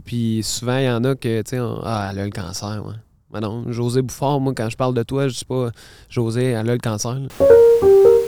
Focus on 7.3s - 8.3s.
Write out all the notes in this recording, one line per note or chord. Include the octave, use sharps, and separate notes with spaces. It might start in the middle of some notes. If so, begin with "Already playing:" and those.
C#5
A#4
G4
A#4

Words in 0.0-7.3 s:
Puis souvent, il y en a que, tu sais, ah, elle a le cancer, ouais. Mais non, José Bouffard, moi, quand je parle de toi, je dis pas, José, elle a le cancer.